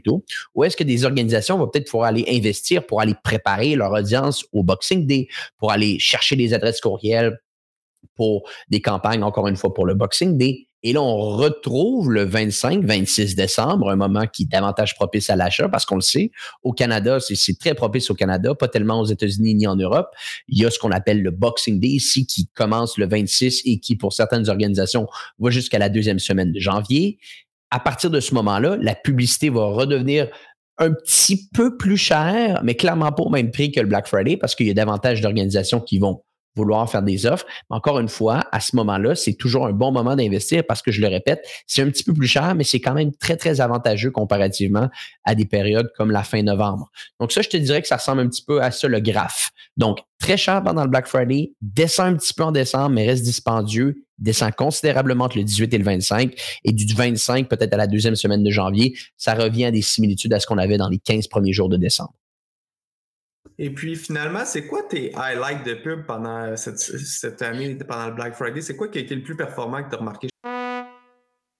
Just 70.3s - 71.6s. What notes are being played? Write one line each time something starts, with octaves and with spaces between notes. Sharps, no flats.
B3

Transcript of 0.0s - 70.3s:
tôt, où est-ce que des organisations vont peut-être pouvoir aller investir pour aller préparer leur audience au Boxing Day, pour aller chercher des adresses courriels pour des campagnes, encore une fois, pour le Boxing Day, et là, on retrouve le 25-26 décembre, un moment qui est davantage propice à l'achat parce qu'on le sait, au Canada, c'est très propice au Canada, pas tellement aux États-Unis ni en Europe. Il y a ce qu'on appelle le Boxing Day ici qui commence le 26 et qui, pour certaines organisations, va jusqu'à la deuxième semaine de janvier. À partir de ce moment-là, la publicité va redevenir un petit peu plus chère, mais clairement pas au même prix que le Black Friday parce qu'il y a davantage d'organisations qui vont vouloir faire des offres. Mais encore une fois, à ce moment-là, c'est toujours un bon moment d'investir parce que je le répète, c'est un petit peu plus cher, mais c'est quand même très, très avantageux comparativement à des périodes comme la fin novembre. Donc ça, je te dirais que ça ressemble un petit peu à ça, le graphe. Donc, très cher pendant le Black Friday, descend un petit peu en décembre, mais reste dispendieux, descend considérablement entre le 18 et le 25, et du 25 peut-être à la deuxième semaine de janvier, ça revient à des similitudes à ce qu'on avait dans les 15 premiers jours de décembre. Et puis finalement, c'est quoi tes highlights de pub pendant cette, année, pendant le Black Friday? C'est quoi qui a été le plus performant que tu as remarqué